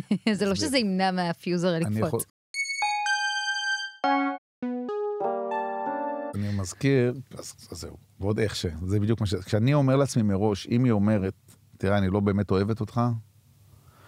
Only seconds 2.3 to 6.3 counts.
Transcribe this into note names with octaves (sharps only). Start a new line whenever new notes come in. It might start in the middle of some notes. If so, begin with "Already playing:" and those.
C#7
G#5
G6
C#4 F#5
B3
G#4
G3 A#3
A5
C#4 D4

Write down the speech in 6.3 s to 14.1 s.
אני מזכיר, אז, אז זהו, ועוד איך ש... זה בדיוק מה ש... כשאני אומר לעצמי מראש, אם היא אומרת, תראה, אני לא באמת אוהבת אותך,